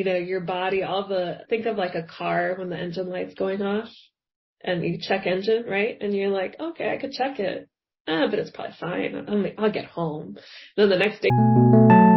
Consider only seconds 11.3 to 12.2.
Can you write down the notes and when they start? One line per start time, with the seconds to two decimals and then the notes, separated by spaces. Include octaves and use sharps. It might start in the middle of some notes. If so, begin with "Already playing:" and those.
Already playing: B2 G#5
11.38 A3
11.56 B2
11.73 A3
11.90 F#3 A5